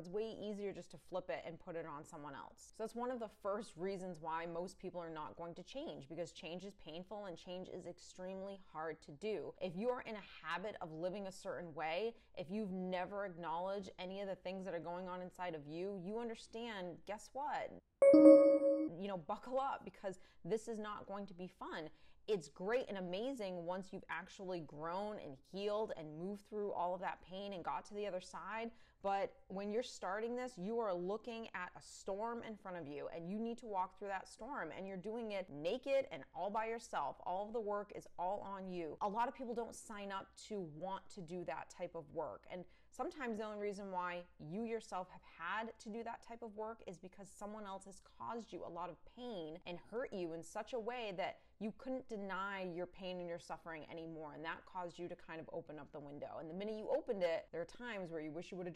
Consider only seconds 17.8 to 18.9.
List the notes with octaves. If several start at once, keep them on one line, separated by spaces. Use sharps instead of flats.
C#5
D#4
C#5